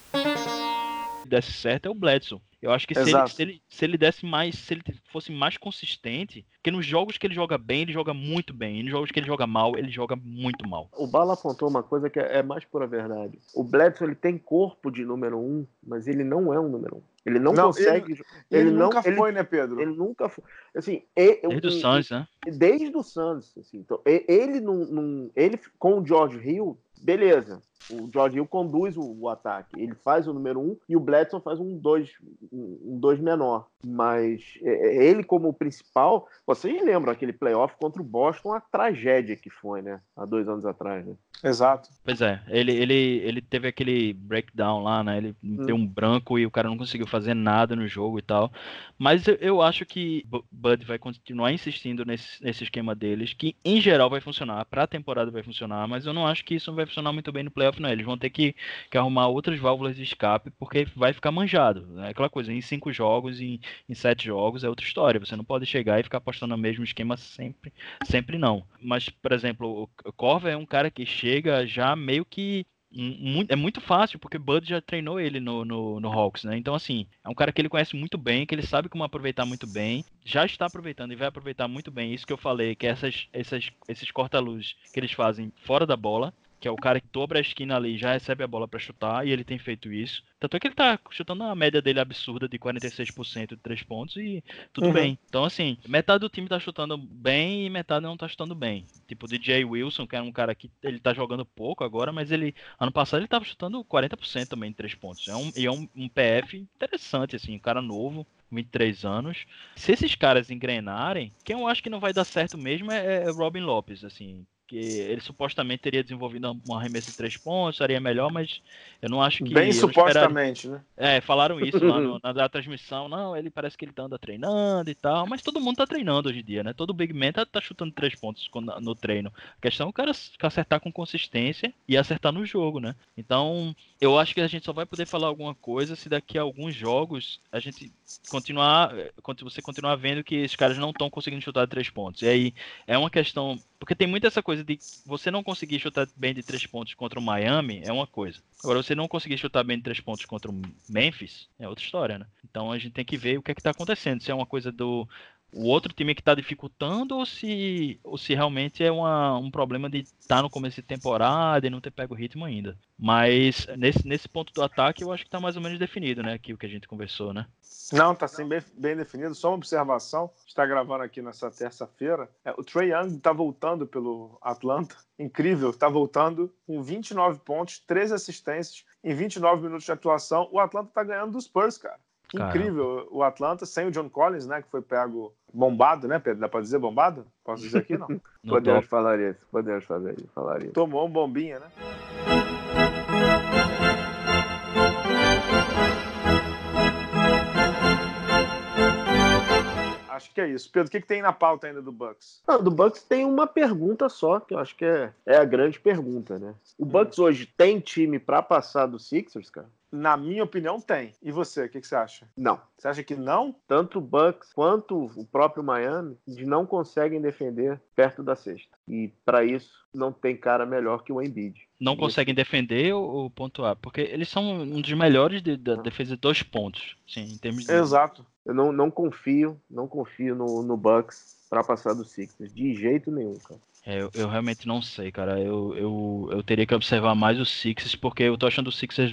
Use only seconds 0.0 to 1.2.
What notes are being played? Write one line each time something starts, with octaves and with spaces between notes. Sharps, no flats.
C#4
D4
A#3
A#3